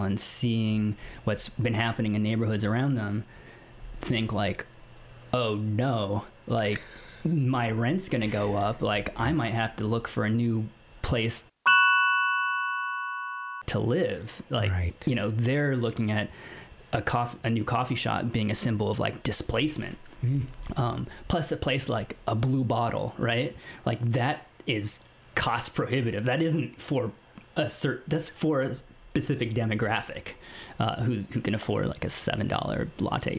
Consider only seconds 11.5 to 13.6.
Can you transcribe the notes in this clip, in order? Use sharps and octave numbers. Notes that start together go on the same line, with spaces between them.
B5 C#6 F#6 E7 F#7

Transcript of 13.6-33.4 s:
to live. Like, right. you know, they're looking at a coffee, a new coffee shop being a symbol of like displacement. Mm. Um, plus, a place like a blue bottle, right? Like that is cost prohibitive. That isn't for a certain. That's for a specific demographic uh, who who can afford like a seven dollar latte